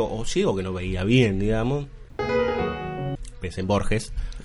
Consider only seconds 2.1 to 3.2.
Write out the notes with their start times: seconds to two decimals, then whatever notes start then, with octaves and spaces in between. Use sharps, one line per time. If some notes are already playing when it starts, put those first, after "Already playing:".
2.19 C#2 B2 A#3 G#4
2.29 B4
2.39 A#4
2.48 G#4
2.58 D#2 D#3 F#3 F#4
2.98 C#3 F#3 C#4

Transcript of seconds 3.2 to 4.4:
pensé en Borges,